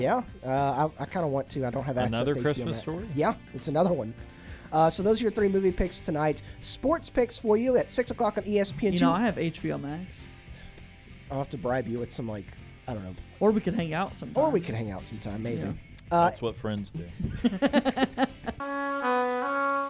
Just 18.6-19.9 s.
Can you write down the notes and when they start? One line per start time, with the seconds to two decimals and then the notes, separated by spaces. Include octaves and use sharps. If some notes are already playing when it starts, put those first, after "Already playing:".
Already playing: C#4
19.02 B3
19.42 C#4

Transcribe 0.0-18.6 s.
Yeah, uh, I, I kind of want to. I don't have access Another to HBO Christmas Max. story? Yeah, it's another one. Uh, so those are your three movie picks tonight. Sports picks for you at six o'clock on ESPN. You know, I have HBO Max. I'll have to bribe you with some like I don't know, Or we could hang out sometime. or we could hang out sometime maybe. Yeah. Uh, That's what friends do.